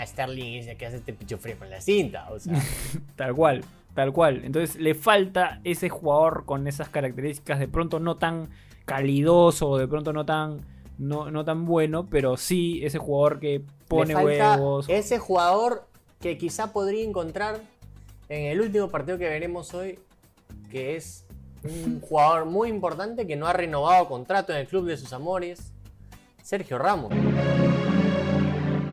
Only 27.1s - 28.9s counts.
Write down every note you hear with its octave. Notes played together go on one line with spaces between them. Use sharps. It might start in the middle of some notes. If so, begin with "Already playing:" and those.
Already playing: E2 C#3 F3 G#3
C#5
F2 D3 G3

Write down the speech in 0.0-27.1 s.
a Sterling y dice que hace este picho frío con la cinta. O sea, Tal cual, tal cual. Entonces le falta ese jugador con esas características de pronto no tan calidoso o de pronto no tan no, no tan bueno, pero sí ese jugador que pone huevos. Ese jugador que quizá podría encontrar en el último partido que veremos hoy, que es un jugador muy importante que no ha renovado contrato en el club de sus amores, Sergio Ramos.